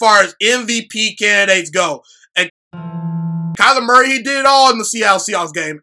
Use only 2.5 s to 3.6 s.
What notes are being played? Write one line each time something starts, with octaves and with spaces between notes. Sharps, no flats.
E3 F3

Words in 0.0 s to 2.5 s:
far as MVP candidates go. And